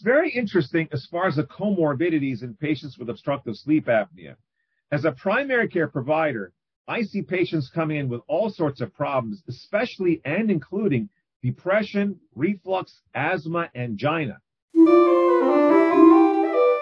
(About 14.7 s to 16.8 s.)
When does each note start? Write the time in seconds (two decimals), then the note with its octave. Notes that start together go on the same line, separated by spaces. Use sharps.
14.75 E4
14.86 F4 D5
15.07 C5
15.28 B4
15.41 C4
15.49 D4
15.70 E4 G4
15.91 D4 F4
15.98 E4
16.11 G4
16.33 G4
16.44 E5
16.53 B4 D5